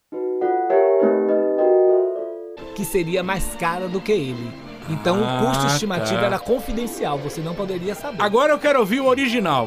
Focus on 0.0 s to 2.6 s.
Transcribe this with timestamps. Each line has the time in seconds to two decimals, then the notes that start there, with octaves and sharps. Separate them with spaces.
0.12 D#4 F#4 B4
0.41 F4 A4 D5 F#5
0.70 G4 A#4 C#5 E5 G#5
0.99 A3 C4 D#4 G4 B4
1.28 C4 D#4 G4 B4 D#5
1.58 F#4 A#4 D#5 G5
1.87 F4 A4 C5 E5
2.16 F4 A4 D5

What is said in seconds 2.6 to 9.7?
que seria mais cara do que ele. Então Ah, o custo estimativo tá. era confidencial, você não poderia saber. Agora eu quero ouvir o original.